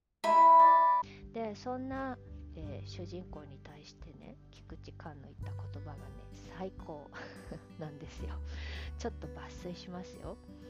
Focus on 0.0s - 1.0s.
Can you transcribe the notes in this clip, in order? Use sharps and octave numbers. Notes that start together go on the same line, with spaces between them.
E4 B5
D5